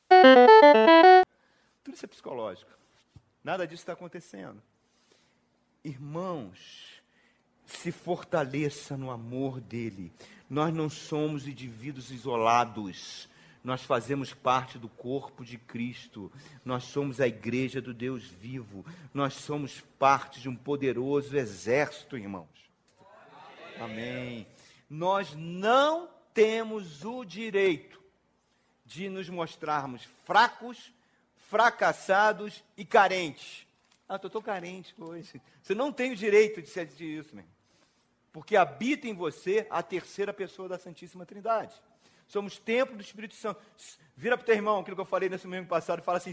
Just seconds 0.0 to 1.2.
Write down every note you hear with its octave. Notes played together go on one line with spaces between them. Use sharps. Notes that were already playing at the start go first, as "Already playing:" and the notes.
F#4
C4
B3
A4
D4
A3
E4
F#4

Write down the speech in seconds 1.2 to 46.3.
Tudo isso é psicológico. Nada disso está acontecendo. Irmãos, se fortaleça no amor dele. Nós não somos indivíduos isolados. Nós fazemos parte do corpo de Cristo. Nós somos a igreja do Deus vivo. Nós somos parte de um poderoso exército, irmãos. Amém. Nós não temos o direito de nos mostrarmos fracos, fracassados e carentes. Ah, estou carente hoje. Você não tem o direito de ser isso, mesmo. Porque habita em você a terceira pessoa da Santíssima Trindade. Somos templo do Espírito Santo. Vira para o teu irmão, aquilo que eu falei nesse mesmo passado, e fala assim: